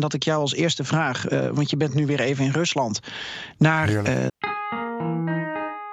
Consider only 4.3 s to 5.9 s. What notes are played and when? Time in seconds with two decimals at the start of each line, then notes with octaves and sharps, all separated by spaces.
4.44 G#4
4.72 A#3
5.00 E3
5.27 D#4
5.55 G#4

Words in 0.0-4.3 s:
dat ik jou als eerste vraag, uh, want je bent nu weer even in Rusland, naar